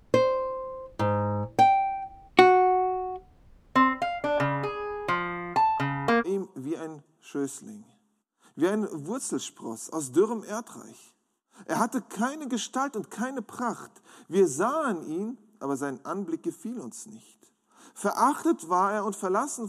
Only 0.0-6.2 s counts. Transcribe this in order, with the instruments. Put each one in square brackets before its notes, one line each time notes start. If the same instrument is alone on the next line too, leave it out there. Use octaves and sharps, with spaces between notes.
[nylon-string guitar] C5
G#2
G5
[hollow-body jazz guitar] F#4
[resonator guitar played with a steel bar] C4
F5
D4
C#3
G#4
F3
A5
C#3
A#3